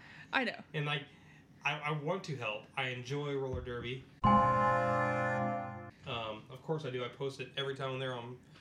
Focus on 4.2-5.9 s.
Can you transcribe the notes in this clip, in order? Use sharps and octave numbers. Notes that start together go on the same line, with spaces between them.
G2 B2 G#3 C4 D4 F4 G#5 C6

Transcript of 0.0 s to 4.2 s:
I know. and like I, I want to help. I enjoy roller derby.